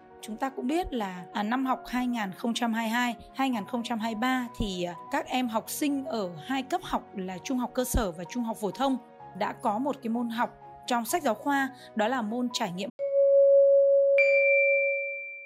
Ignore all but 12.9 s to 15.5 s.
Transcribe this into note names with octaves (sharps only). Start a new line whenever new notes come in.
C#5
D7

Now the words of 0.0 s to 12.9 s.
chúng ta cũng biết là à, năm học 2022 2023 thì à, các em học sinh ở hai cấp học là trung học cơ sở và trung học phổ thông đã có một cái môn học trong sách giáo khoa đó là môn trải nghiệm